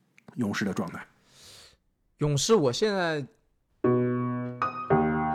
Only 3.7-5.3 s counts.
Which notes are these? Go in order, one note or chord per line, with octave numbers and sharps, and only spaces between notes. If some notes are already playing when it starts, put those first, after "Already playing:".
B2
D#6
D#2